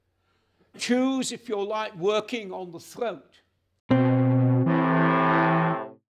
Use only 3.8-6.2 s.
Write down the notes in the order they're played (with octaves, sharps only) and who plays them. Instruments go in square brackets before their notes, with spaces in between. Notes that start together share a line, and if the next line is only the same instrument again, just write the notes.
[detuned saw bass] B2 [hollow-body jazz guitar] C4
[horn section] A2 C3 [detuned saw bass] E3